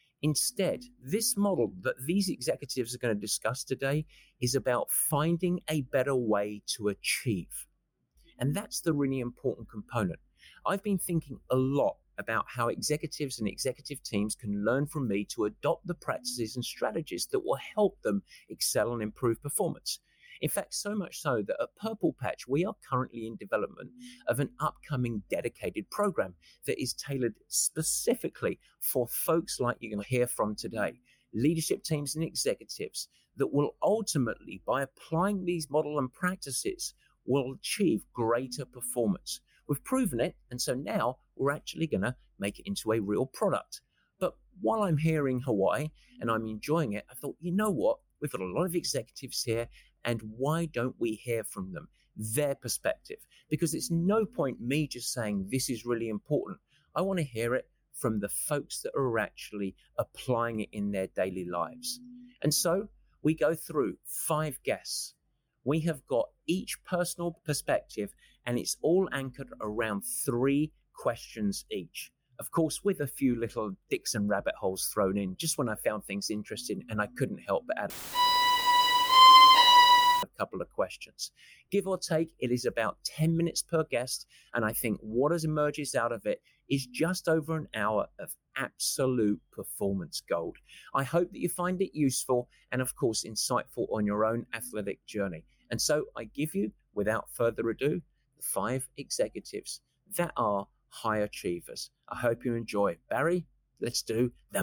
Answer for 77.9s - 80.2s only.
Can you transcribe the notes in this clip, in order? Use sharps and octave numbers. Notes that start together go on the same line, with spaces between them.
B5
B5
C6
B5